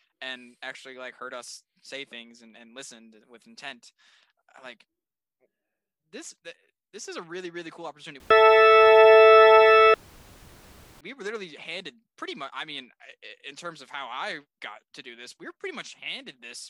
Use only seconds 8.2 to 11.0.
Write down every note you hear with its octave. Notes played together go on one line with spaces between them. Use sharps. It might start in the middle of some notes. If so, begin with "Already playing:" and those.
A4 E5